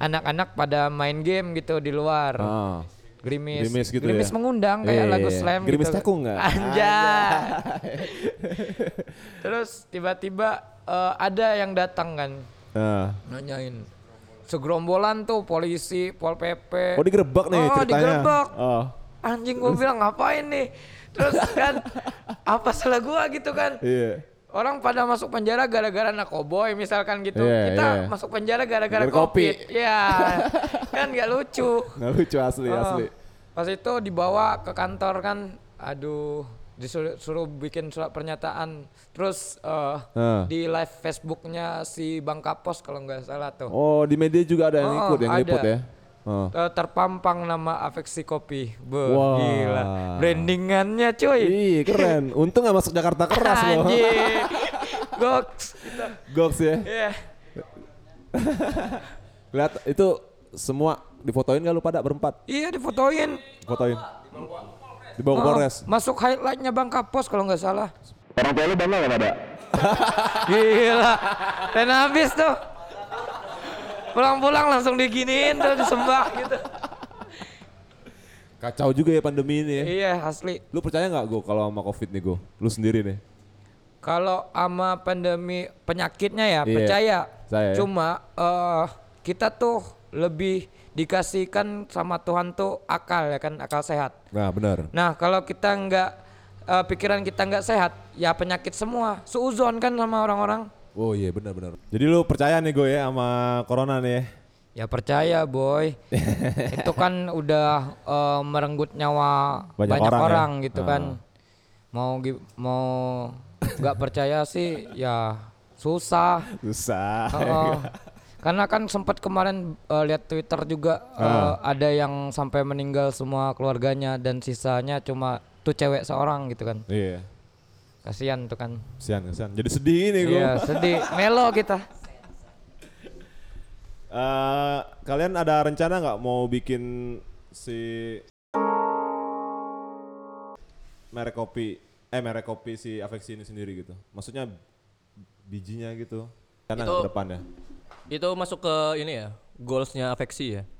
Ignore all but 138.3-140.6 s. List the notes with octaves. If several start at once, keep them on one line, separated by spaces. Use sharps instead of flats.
G#3 C#4 A4 A#4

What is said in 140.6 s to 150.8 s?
merek kopi, eh merek kopi si Afeksi ini sendiri gitu? Maksudnya bijinya gitu? Karena ke depannya. Itu masuk ke ini ya, goalsnya afeksi ya.